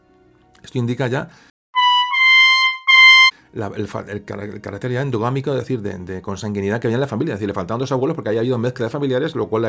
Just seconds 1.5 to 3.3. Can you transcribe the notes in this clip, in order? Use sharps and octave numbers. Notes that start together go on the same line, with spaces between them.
B5
C6
C6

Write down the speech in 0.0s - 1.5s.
Esto indica ya